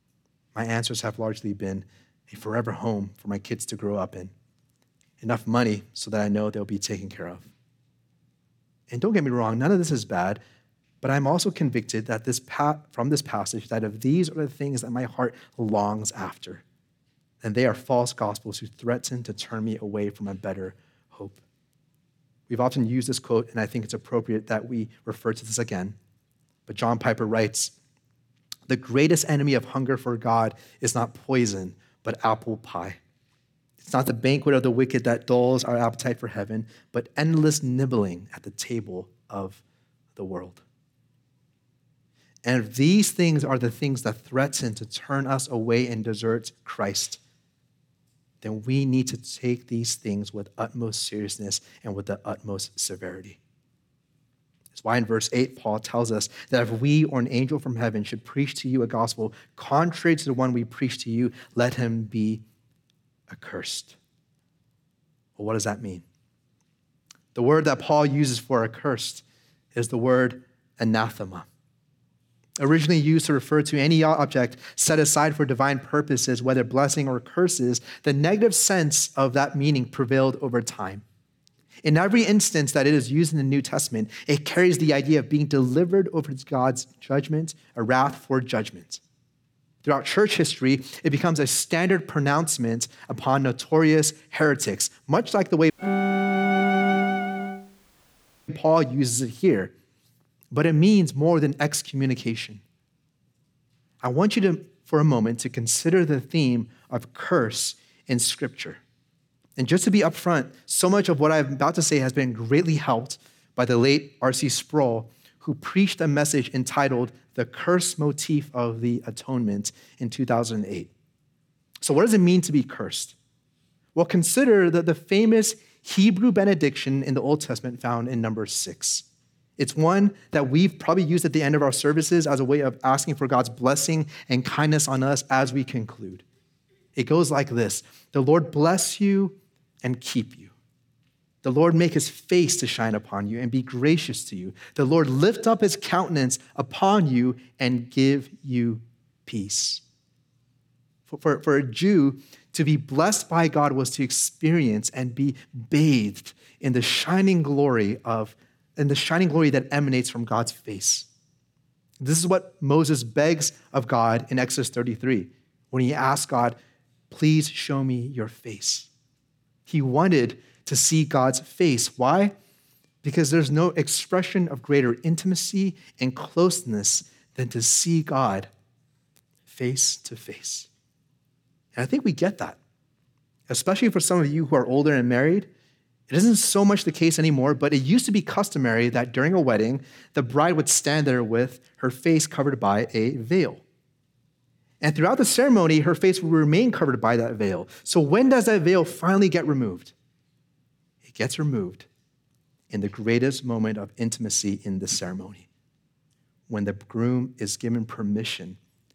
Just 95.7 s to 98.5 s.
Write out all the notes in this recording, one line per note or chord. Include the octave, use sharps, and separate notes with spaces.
G3 F#5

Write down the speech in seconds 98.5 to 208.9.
Paul uses it here. But it means more than excommunication. I want you to, for a moment, to consider the theme of curse in Scripture. And just to be upfront, so much of what I'm about to say has been greatly helped by the late R.C. Sproul, who preached a message entitled The Curse Motif of the Atonement in 2008. So, what does it mean to be cursed? Well, consider that the famous Hebrew benediction in the Old Testament found in number six. It's one that we've probably used at the end of our services as a way of asking for God's blessing and kindness on us as we conclude. It goes like this The Lord bless you and keep you. The Lord make his face to shine upon you and be gracious to you. The Lord lift up his countenance upon you and give you peace. For, for, for, a Jew, to be blessed by God was to experience and be bathed in the shining glory of and the shining glory that emanates from God's face. This is what Moses begs of God in Exodus 33 when he asks God, Please show me your face. He wanted to see God's face. Why? Because there's no expression of greater intimacy and closeness than to see God face to face. And I think we get that, especially for some of you who are older and married. It isn't so much the case anymore, but it used to be customary that during a wedding, the bride would stand there with her face covered by a veil. And throughout the ceremony, her face would remain covered by that veil. So when does that veil finally get removed? It gets removed in the greatest moment of intimacy in the ceremony, when the groom is given permission